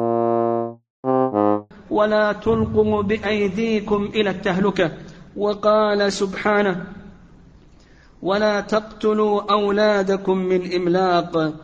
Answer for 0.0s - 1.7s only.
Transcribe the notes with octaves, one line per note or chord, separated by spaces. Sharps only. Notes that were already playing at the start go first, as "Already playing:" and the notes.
Already playing: A#2
C3
G#2